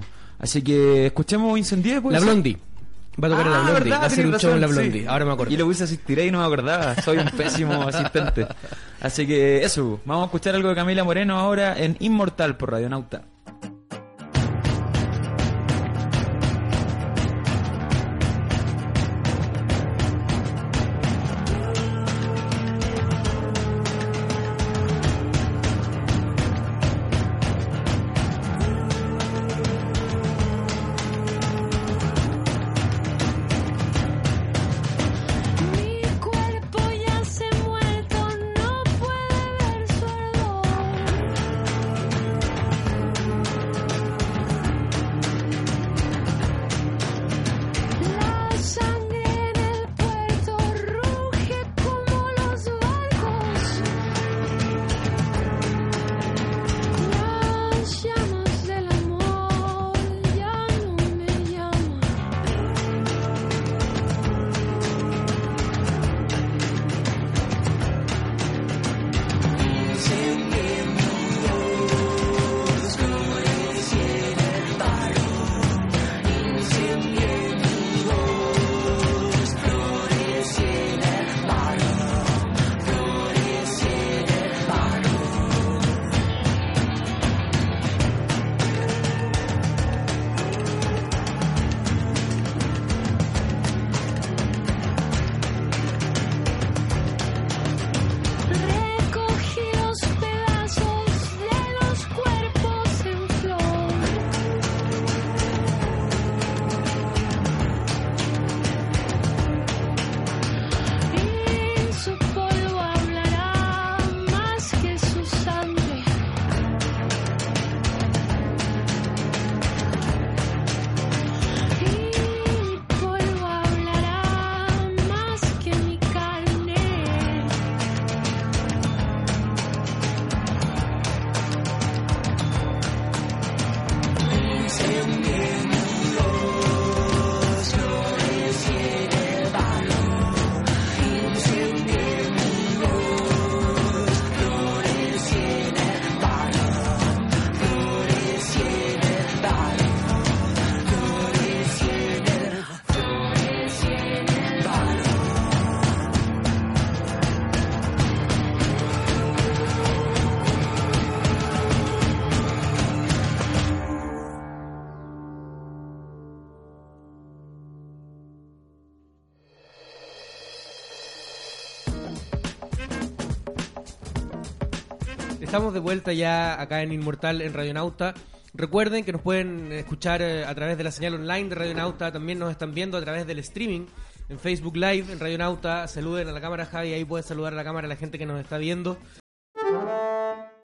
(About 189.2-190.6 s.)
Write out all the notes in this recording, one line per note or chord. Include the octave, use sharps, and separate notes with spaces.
A4
G4
F3
G#3
A3